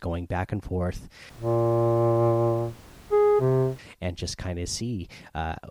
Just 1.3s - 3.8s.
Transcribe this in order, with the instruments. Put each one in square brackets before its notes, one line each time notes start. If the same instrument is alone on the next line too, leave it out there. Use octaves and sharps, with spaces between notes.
[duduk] A#2
G#4
C3